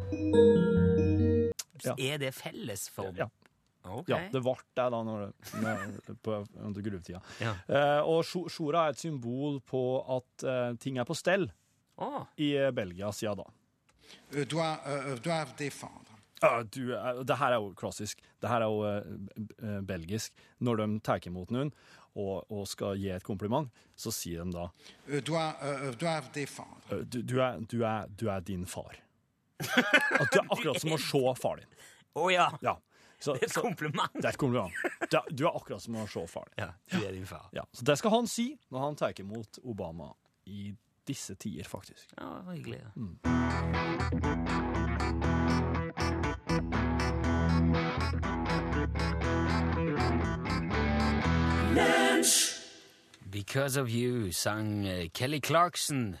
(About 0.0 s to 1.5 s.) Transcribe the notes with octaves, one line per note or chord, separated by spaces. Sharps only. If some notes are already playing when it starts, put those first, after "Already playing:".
Already playing: F#2 B4
D#4
G#3 A#4
F3
F#2
D#4
A#3